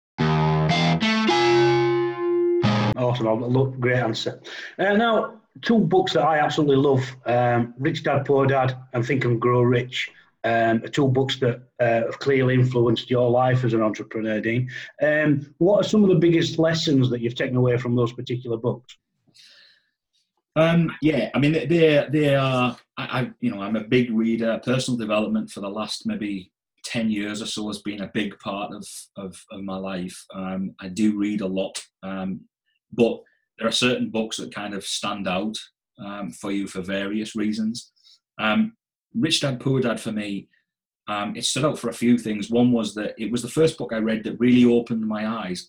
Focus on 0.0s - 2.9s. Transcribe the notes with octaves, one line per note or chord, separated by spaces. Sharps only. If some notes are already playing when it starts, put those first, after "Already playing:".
D#2
E2 F5
A3
F4 G#5
A#2 G#3